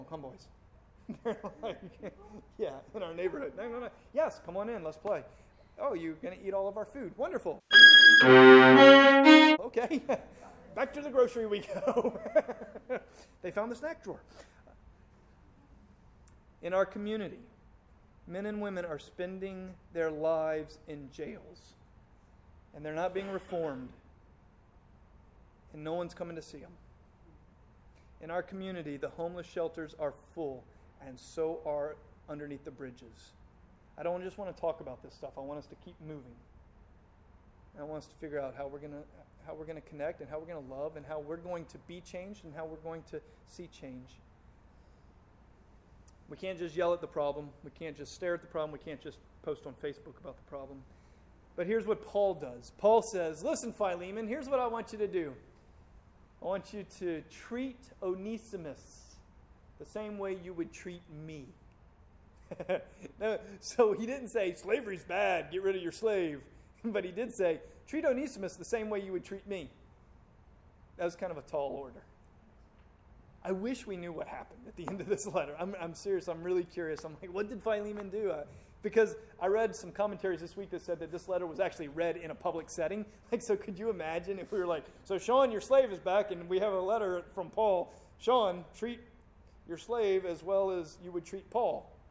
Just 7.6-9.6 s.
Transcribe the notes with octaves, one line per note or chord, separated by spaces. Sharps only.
G#6
C3
C#4
D#4